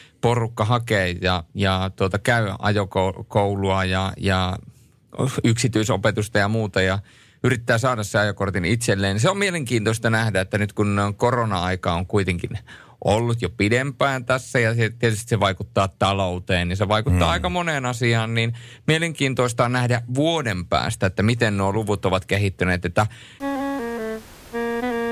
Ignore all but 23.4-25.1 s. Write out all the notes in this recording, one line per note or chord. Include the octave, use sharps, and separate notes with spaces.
C#4
C4
C#4
A#3
A3
A#3
B3
A#3